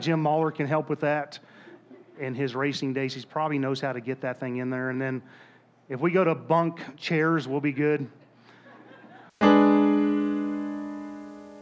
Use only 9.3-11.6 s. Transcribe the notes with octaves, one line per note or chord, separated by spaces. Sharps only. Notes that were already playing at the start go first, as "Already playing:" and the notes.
G#3 D4 G#4 B4